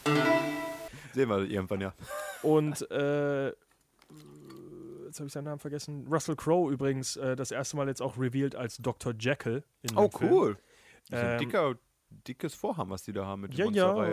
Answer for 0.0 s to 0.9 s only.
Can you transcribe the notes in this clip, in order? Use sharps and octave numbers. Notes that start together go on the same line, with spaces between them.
D3
C3
E4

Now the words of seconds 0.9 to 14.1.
Sehen wir irgendwann, ja. Und äh, jetzt habe ich seinen Namen vergessen. Russell Crowe übrigens äh, das erste Mal jetzt auch revealed als Dr. Jekyll. In Oh, cool. Das ist ein Ähm, dicker, dickes Vorhaben, was die da haben mit der Ja, ja, Monsterreihe.